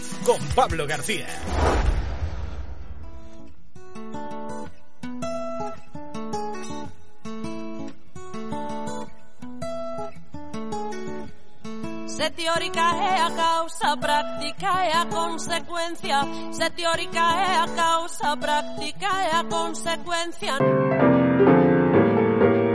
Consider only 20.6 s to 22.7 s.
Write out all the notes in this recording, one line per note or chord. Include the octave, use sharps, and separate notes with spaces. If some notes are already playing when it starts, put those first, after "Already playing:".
Already playing: D2 C3 G3 C5 E5
E5
F2 C3 E3 A#3 A#4 D5
G4
E2 D3 F3 C4 A4
A2 E3 G3 A#3
A4
A2 E3 A#3 G4 A#4